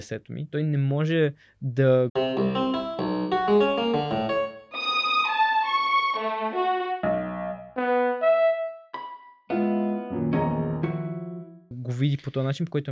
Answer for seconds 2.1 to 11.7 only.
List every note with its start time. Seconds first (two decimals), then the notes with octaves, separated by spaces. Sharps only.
2.16 C3
2.37 C2
2.55 C4
2.74 E4
2.99 B1
3.32 F#4
3.48 G#3
3.61 C#4
3.78 A#3
3.94 D3
4.11 A2
4.29 C#5
4.77 D#6
5.30 A5
5.67 C#6
6.19 A3
6.55 F#4
7.03 B1
7.76 B3
8.22 E5
8.94 B5
9.50 G#3 B3 E4 F4 F5
10.10 F#2 A#2 D#3
10.33 A#1 E2 C#4 D#5 A#5
10.83 F3 E4 F#4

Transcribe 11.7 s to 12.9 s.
го види по този начин, по който